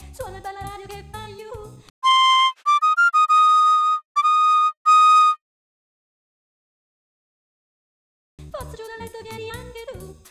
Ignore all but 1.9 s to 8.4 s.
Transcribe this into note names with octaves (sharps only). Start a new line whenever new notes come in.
C6
D6
D#6
F6
D#6
D#6
D6
D#6
D#6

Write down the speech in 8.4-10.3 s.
Forza giù dal letto, vieni anche tu.